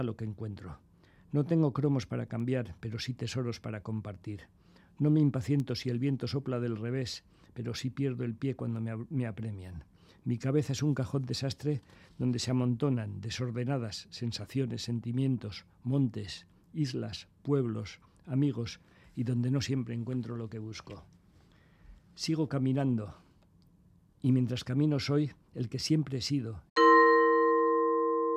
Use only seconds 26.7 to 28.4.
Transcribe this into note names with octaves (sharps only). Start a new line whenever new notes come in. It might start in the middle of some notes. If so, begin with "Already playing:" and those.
E4 A#4 C6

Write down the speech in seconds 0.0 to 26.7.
lo que encuentro. No tengo cromos para cambiar, pero sí tesoros para compartir. No me impaciento si el viento sopla del revés, pero sí pierdo el pie cuando me, apremian. Mi cabeza es un cajón desastre donde se amontonan desordenadas sensaciones, sentimientos, montes, islas, pueblos, amigos, y donde no siempre encuentro lo que busco. Sigo caminando, y mientras camino soy el que siempre he sido,